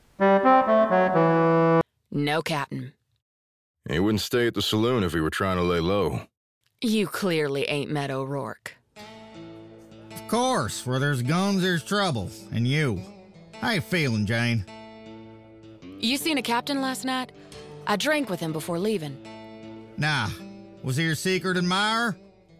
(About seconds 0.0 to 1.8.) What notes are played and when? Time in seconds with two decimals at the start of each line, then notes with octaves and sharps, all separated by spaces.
0.20 G3
0.44 C4
0.67 A3
0.91 F#3
1.15 E3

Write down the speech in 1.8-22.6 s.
No, Captain. He wouldn't stay at the saloon if he were trying to lay low. You clearly ain't met O'Rourke. Of course, where there's guns, there's trouble. And you. How you feeling, Jane? You seen a captain last night? I drank with him before leaving. Nah. Was he your secret admirer?